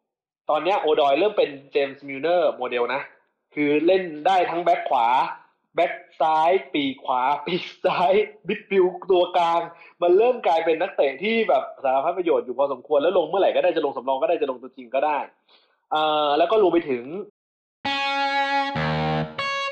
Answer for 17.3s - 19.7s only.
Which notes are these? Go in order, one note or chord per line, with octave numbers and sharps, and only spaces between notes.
C#4
D#2
C#5